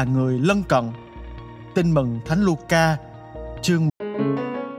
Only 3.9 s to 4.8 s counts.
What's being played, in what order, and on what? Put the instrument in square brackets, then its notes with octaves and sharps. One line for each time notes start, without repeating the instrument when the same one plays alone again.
[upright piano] G#3
G#3
[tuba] C#3 [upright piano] A3
[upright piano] B3
C#4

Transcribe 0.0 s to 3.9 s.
người lân cận. Tin mừng Thánh Luca, chương